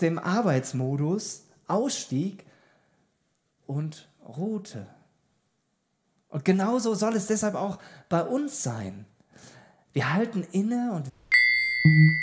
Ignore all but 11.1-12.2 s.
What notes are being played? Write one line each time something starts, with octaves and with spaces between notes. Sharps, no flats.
B6 C7
D#3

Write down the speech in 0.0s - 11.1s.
dem Arbeitsmodus ausstieg und ruhte. Und genauso soll es deshalb auch bei uns sein. Wir halten inne und